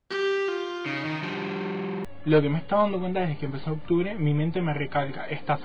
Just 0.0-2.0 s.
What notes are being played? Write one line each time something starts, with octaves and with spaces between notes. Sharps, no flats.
G4
F4
C#3 D#4
D#3
F3 G3 D4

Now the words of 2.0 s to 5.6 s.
lo que me está dando cuenta desde que empezó octubre, mi mente me recalca, estás